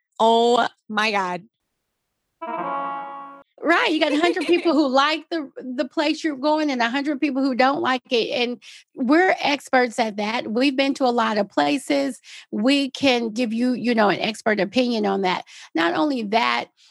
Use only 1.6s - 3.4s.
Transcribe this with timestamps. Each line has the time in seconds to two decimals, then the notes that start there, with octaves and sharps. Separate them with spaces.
2.42 E4
2.47 A#3
2.52 E4
2.57 F3
2.62 C#4